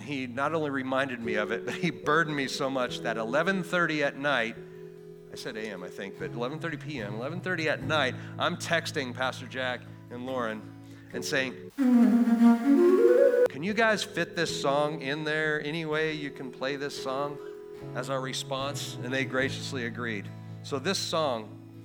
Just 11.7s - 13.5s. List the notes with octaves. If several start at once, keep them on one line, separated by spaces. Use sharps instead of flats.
C#4
B3
A#3
G#3
A#3
A#3
A#3
C#4
F4
F#4
A#4
B4
C#5
B4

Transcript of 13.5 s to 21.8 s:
"Can you guys fit this song in there any way you can play this song as our response?" And they graciously agreed. So this song,